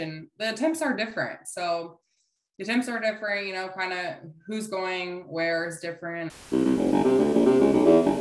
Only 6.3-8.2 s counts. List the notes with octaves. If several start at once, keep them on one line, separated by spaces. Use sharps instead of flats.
C2
C2
F1
G1
C3
D2
A#1
C3
C#2
B1
E2
G1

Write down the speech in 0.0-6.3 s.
and the attempts are different. So the attempts are different. You know, kind of who's going where is different.